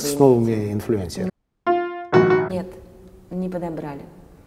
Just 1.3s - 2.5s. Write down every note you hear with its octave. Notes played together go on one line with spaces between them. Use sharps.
F4
A#1 G#2 D#3 F#4
F#4